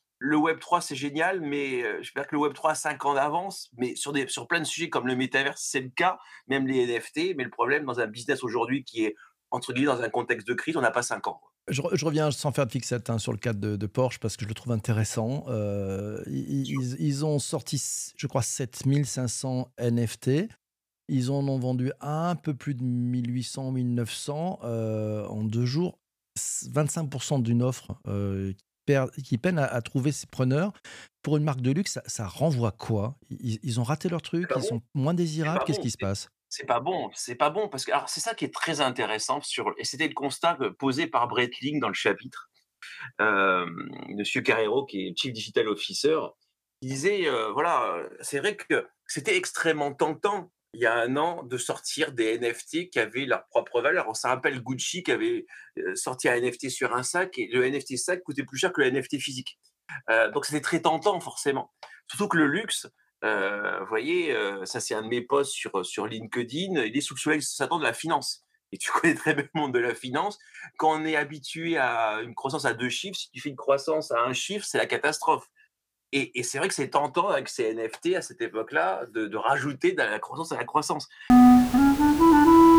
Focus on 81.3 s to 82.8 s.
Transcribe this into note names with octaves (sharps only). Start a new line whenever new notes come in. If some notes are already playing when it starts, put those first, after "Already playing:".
Already playing: B3
B3
C#4
D4
E4
D4
E4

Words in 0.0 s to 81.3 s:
le Web 3 c'est génial, mais euh, j'espère que le Web 3 a 5 ans d'avance, mais sur des sur plein de sujets comme le métaverse, c'est le cas, même les NFT. Mais le problème dans un business aujourd'hui qui est entre guillemets dans un contexte de crise, on n'a pas 5 ans. Je, reviens sans faire de fixette hein, sur le cadre de, Porsche parce que je le trouve intéressant. Euh, ils, ils, ont sorti, je crois, 7500 NFT. Ils en ont vendu un peu plus de 1800, 1900 euh, en deux jours. 25% d'une offre euh, qui, peine à, trouver ses preneurs. Pour une marque de luxe, ça, renvoie quoi? Ils, ont raté leur truc, ils sont moins désirables. Qu'est-ce qui se passe? C'est pas bon, c'est pas bon parce que alors c'est ça qui est très intéressant sur et c'était le constat posé par Breitling dans le chapitre. Euh, Monsieur Carrero qui est Chief Digital Officer, il disait euh, voilà c'est vrai que c'était extrêmement tentant il y a un an de sortir des NFT qui avaient leur propre valeur. On se rappelle Gucci qui avait euh, sorti un NFT sur un sac et le NFT sac coûtait plus cher que le NFT physique. Euh, donc c'était très tentant forcément. Surtout que le luxe, euh, vous voyez, euh, ça c'est un de mes posts sur, sur LinkedIn, il est sous le soleil de la finance. Et tu connais très bien le monde de la finance. Quand on est habitué à une croissance à deux chiffres, si tu fais une croissance à un chiffre, c'est la catastrophe. Et, c'est vrai que c'est tentant avec ces NFT à cette époque-là de, rajouter de la croissance à la croissance.